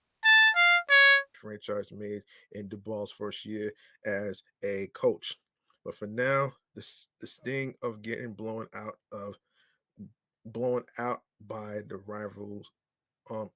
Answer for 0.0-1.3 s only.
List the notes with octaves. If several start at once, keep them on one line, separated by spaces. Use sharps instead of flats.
A5
F5
C#5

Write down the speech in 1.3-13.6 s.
franchise made in Daboll's first year as a coach. But for now, the, the sting of getting blown out of blown out by the rivals um,